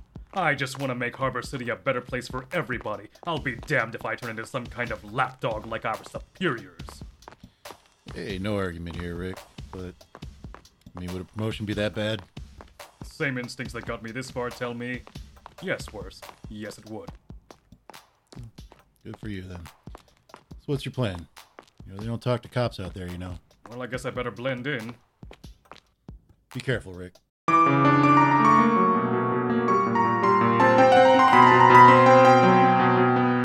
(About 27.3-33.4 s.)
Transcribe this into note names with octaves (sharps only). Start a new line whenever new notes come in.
E3 D6
C#3
D4
D4 D6
D4 A#5
A#5
A3 C#6
A#3
F#3
B2
B2
B2
A#3
G3 C#6
A#2
A#5
A#2
G3 C6
A#2
C4 A5
C4 G5
F#5
C4
A#5
C4 C6
C6
B2 B5
A#5
B2 A5
A#5
B2 B5
C4 C6
C4 G5
B2 G5
F#3
C4
B2
B2
B3